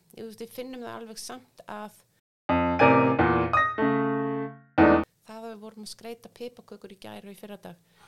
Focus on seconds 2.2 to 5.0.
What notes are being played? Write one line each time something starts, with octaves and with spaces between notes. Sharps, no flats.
F2
A1 C3 A#4 D5 G#5 D#7
E2 A#2
D#6 A#6
C#3 A3
E2 E3 G#3 A3 D4 D#4